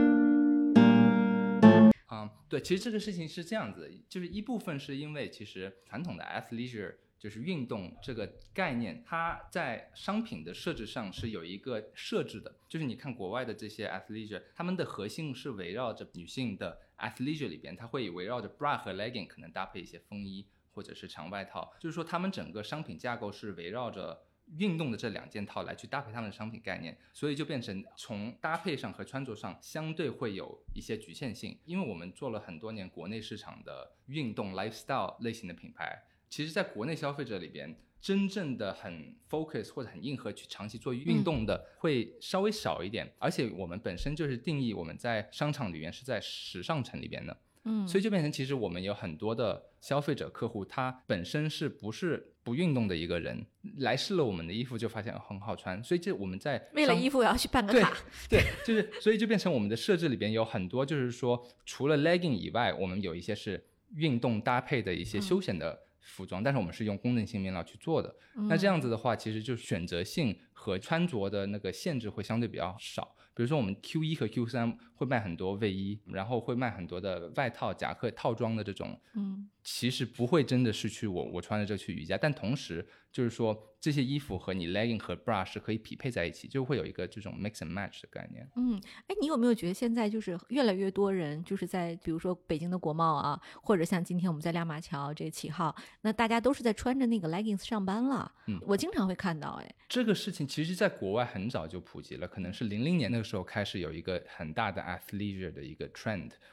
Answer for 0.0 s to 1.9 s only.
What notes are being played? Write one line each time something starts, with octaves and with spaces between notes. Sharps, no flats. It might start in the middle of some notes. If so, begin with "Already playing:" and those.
Already playing: A#3 D4
A#2 G3 A#3
A2 E3 F3 A3